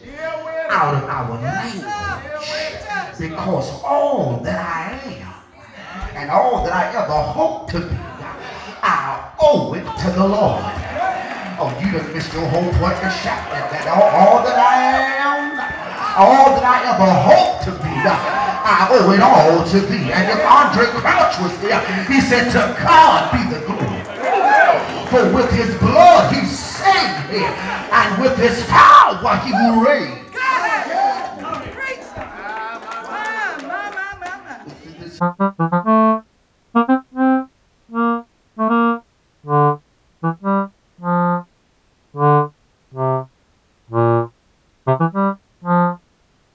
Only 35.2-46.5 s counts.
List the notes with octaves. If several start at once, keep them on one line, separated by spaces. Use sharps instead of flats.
F3
G3
E3
F3
A3
A#3
C4
C4
A#3
A3
A#3
D3
E3
G3
F3
D3
C3
A#2
C3
E3
G3
F3